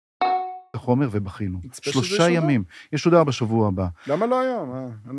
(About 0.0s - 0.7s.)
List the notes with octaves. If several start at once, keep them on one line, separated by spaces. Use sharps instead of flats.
F#4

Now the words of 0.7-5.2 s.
החומר ובכינו. שלושה. ימים. ישודר בשבוע הבא. למה לא היום? אה, אין